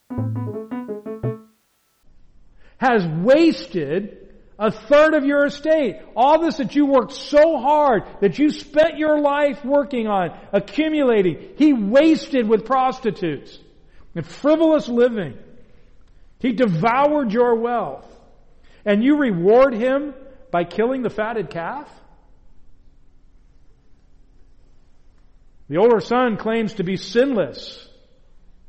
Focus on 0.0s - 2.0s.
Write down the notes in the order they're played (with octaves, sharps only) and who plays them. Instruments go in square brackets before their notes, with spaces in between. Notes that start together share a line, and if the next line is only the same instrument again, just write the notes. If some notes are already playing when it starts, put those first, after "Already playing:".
[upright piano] B3
[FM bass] A2 [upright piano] C4
[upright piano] B3
G#3
A3
B3
G#3
A3
[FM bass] B2 [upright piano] A3